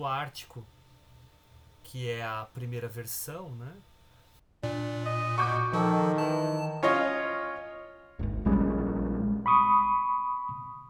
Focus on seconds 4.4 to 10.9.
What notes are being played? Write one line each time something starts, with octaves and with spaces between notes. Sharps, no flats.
A#2 D4
D#5
F#4 C#6 D6 G6
D#3 F3 A4
E3 A5
C#4 F4 C#5 D#5
D1 G#1
A#1 G3 G#3 C#4
B5 C#6 D#6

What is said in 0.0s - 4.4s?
Ártico, que é a primeira versão, né?